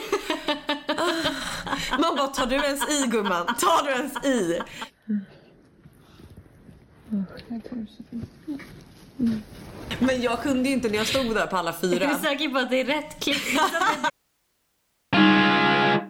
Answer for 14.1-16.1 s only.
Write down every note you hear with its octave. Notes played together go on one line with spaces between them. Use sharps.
G3 G#3 D#4 F4